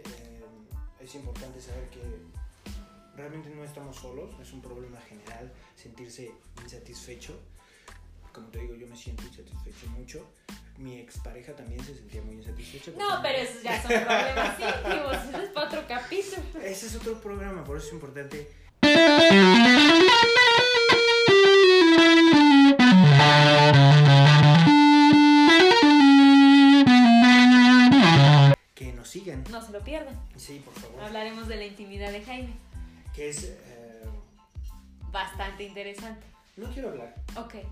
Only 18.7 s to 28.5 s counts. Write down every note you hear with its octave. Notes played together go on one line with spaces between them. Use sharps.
D4
E4
D4
E4
G3
F#3
A#3
B3
D4
E4
F#4
B4
A#4
A#4
B4
A#4
B4
A#4
B4
A#4
G4
G4
F#4
E4
E4
D4
C#4
B3
F#3
D3
C#3
D3
C#3
D3
C#3
D3
D3
E3
D4
D4
E4
F#4
A#4
D4
C#4
B3
A#3
B3
C#4
E3
C#3
D3
C#3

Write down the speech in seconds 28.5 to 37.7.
que nos sigan. No se lo pierdan. Sí, por favor. Hablaremos de la intimidad de Jaime. Que es... Eh, Bastante interesante. No quiero hablar. Ok.